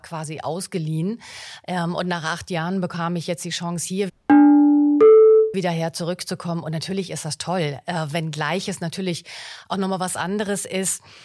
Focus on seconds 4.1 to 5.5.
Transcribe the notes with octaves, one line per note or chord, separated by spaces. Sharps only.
D4
A4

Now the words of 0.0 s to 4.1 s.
quasi ausgeliehen. Ähm, und nach acht Jahren bekam ich jetzt die Chance, hier